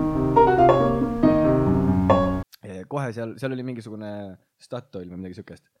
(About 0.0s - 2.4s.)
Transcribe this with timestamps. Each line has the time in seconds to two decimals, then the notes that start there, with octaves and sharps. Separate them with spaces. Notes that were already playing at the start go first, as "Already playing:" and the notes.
Already playing: D#3
0.15 C3
0.36 C3 A#4 A#5
0.47 F#4 F#5
0.58 C3 F4 F5
0.69 C#5
0.80 A#3
1.01 A#3
1.23 D#3 D#4 D#5
1.44 C3
1.66 F#2
1.88 F#2
2.10 F#2 C#5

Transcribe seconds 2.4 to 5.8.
kohe seal, seal oli mingisugune Statoil või midagi siukest.